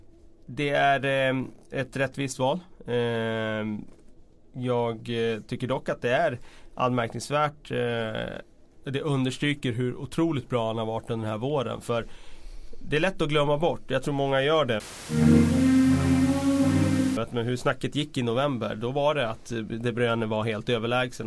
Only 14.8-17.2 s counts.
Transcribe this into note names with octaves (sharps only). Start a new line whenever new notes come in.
F2 C3 D#3 A#3
C4
F2 C#3 C4
C#4
G2 D#3 C4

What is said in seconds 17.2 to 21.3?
Vet, men hur snacket gick i november. Då var det att De Bruyne var helt överlägsen.